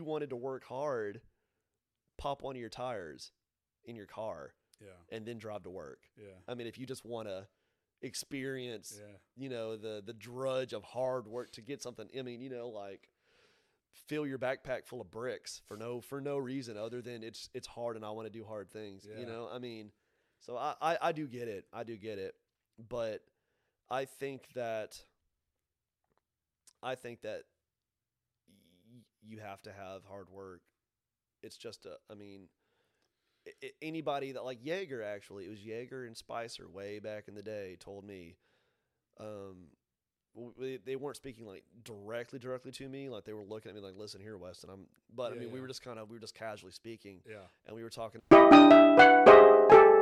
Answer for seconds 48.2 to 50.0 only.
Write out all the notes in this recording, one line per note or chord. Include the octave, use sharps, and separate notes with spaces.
E4 G4 D#5
D4 G5 D#6
E5
B4 F#5
G4 G#4 C5 D#5 E5
G4 A4 G#5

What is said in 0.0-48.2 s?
wanted to work hard pop one of your tires in your car yeah, and then drive to work yeah. i mean if you just want to experience Yeah. you know the the drudge of hard work to get something i mean you know like fill your backpack full of bricks for no for no reason other than it's it's hard and i want to do hard things Yeah. you know i mean so I, I i do get it i do get it but i think that i think that y- you have to have hard work it's just a i mean i- anybody that like Jaeger actually, it was Jaeger and Spicer way back in the day told me, um, they, weren't speaking like directly directly to me, like they were looking at me like, listen here, Weston, I'm. But I Yeah, mean, we were just kind of we were just casually speaking, Yeah. and we were talking